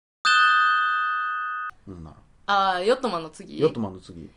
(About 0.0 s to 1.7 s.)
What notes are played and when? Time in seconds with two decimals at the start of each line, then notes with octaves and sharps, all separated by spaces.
0.25 D#6 F#6 G6 A6 E7 G7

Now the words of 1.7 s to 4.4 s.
うんなら。あー、ヨットマンの次。ヨットマンの次？